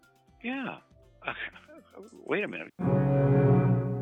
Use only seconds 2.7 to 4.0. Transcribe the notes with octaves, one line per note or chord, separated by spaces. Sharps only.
B1 C#3 F#3